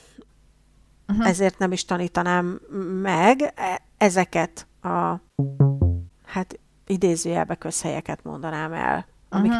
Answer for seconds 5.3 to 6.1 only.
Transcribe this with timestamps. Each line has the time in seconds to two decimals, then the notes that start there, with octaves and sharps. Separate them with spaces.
5.39 C#3
5.60 C#3
5.82 F2